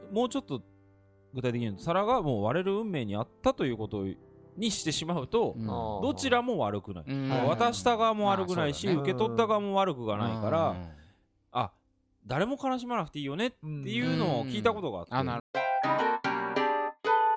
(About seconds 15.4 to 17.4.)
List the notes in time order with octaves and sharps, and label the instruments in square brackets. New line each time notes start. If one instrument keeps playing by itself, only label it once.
[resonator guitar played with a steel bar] C5 E5 F5 G5
C#3 E3 G3 G#3 C4 D#4
A#3 C4 F#4 A4 A#4
B2 F#3 G3 A#3 C#4 G4
C4 D4 G4 G#4 D5
G#4 A4 B4